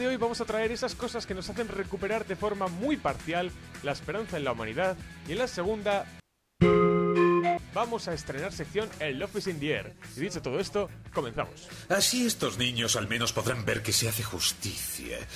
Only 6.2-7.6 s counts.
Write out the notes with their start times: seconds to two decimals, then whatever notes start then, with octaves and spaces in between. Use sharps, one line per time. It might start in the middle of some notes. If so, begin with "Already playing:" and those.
6.62 F3 G#4
7.15 F4
7.43 F5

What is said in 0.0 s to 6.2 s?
de hoy vamos a traer esas cosas que nos hacen recuperar de forma muy parcial la esperanza en la humanidad y en la segunda